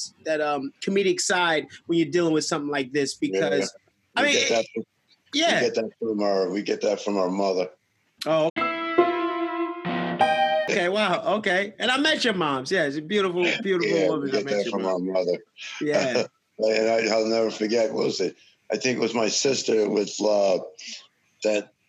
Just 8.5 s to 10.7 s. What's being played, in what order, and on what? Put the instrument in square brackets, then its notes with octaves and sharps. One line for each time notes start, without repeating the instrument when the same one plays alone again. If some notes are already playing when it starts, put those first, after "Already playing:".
[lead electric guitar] E4 [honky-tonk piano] E6 C7
[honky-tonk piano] F4
[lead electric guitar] F3 B3
[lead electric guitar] D#5 [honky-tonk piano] G5